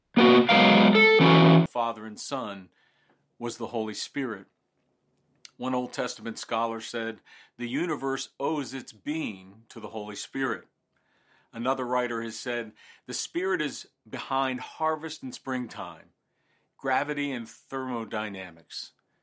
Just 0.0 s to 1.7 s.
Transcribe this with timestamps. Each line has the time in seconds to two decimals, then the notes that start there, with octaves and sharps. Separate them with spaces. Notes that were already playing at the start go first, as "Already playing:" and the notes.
0.17 A#3 B3 F#4
0.49 F#3 G#3 B3 A#4 F5
0.95 A4
1.20 E3 C#4 F#4